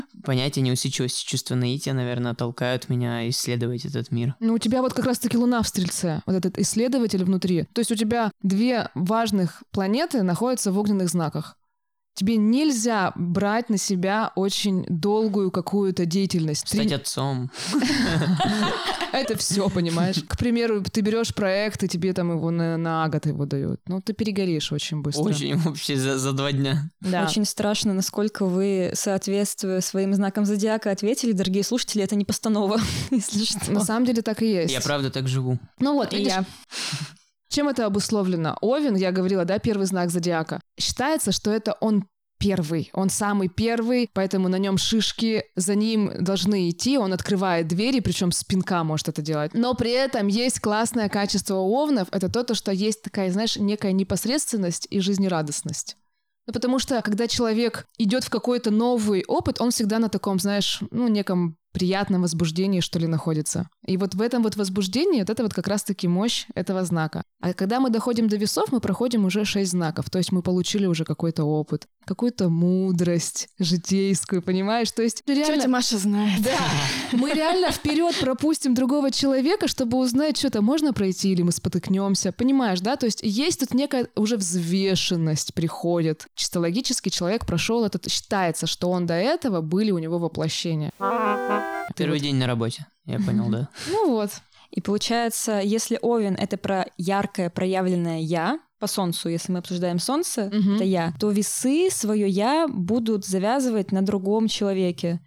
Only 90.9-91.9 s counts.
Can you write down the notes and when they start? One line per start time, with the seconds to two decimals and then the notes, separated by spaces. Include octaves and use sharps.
91.01 G3 B3
91.11 A#3
91.18 A3
91.25 G#3 G4
91.49 G#3 E4
91.73 F5